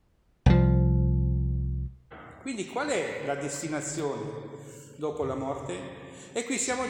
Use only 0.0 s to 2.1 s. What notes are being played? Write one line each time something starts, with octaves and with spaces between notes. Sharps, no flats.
C2 F3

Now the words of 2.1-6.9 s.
Quindi qual è la destinazione dopo la morte? E qui siamo